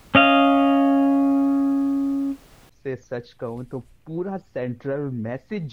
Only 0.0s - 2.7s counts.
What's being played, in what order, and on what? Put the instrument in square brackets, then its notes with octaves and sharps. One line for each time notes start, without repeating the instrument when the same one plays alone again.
[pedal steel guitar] C#4 D#5 F5